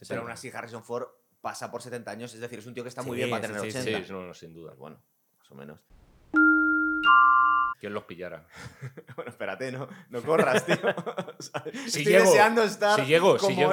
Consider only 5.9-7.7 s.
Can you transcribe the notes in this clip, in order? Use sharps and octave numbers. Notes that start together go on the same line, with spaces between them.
D#4 F6
C6 D6 F6 F7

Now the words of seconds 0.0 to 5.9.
Pero 70. aún así Harrison Ford pasa por 70 años. Es decir, es un tío que está muy Sí, bien para tener sí, 80. sí, no, no, sin duda. Bueno, más o menos.